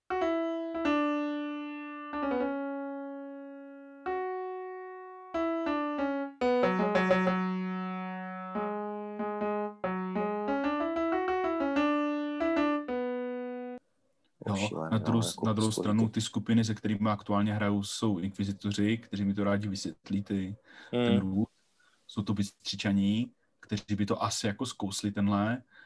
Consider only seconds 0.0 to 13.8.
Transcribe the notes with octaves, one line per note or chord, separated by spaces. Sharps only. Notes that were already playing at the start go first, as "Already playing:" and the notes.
F#4
E4
E4
D4
D4
C#4
B3
C#4
F#4
E4
D4
C#4
B3
F#3
G#3
F#3
F#3
F#3
G#3
G#3
G#3
F#3
G#3
C#4
D4
E4
E4
F#4
F#4
E4
C#4
D4
E4
D4
B3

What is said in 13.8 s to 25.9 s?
Jo, šílený, na druhou, jako na druhou stranu ty skupiny, se kterými aktuálně hrajou, jsou inkvizitoři, kteří mi to rádi vysvětlí ty, hmm. ten růd. Jsou to bystřičaní, kteří by to asi jako zkousli tenhle,